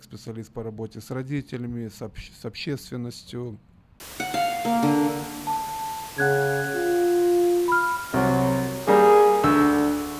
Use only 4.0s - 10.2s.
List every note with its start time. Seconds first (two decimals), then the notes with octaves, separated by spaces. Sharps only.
4.20 F#5
4.34 F5
4.65 A#3
4.83 D3
5.47 A5
6.18 C#3 F#5 F#6 G#6
6.75 F4
7.68 B5 F6
8.14 C2 F#3
8.87 G3 A#3 G#4
9.44 D2 D3 E6